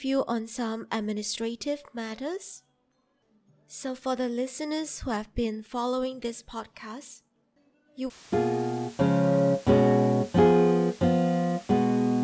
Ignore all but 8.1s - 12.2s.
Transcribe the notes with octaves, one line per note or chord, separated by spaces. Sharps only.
B2 A#3 F4 G#4
C#3 F3 G#3 C#4
B2 G#3 C#4 F#4
F3 B3 F4 G#4
F3 B3 F4
B2 G#3 B3 F#4